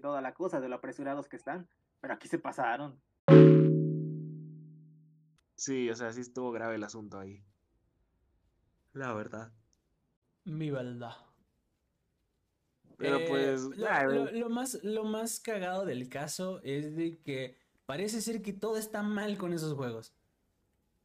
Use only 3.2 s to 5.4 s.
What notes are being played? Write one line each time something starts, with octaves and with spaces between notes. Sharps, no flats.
D#3 A#3 C#4 D#4 F#4 A4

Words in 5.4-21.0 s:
Sí, o sea, sí estuvo grave el asunto ahí. La verdad. Mi verdad. Pero Eh, pues. lo, lo- lo más, lo más cagado del caso es de que parece ser que todo está mal con esos juegos.